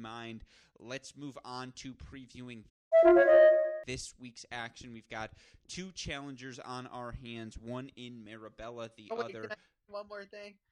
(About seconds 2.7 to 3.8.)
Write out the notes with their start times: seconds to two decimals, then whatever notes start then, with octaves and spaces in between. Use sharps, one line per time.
2.93 E5
3.04 F4
3.15 C#5
3.27 D#5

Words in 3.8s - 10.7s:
this week's action. We've got two challengers on our hands one in Marbella, the oh, wait, other. One more thing.